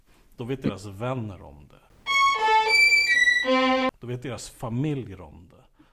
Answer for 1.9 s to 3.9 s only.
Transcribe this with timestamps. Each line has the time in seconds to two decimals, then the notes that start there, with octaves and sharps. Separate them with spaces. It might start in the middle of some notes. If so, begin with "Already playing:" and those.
2.10 C#6
2.40 A4
2.70 D7
3.14 B6
3.47 C4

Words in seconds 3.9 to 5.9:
Då vet deras familjer om det.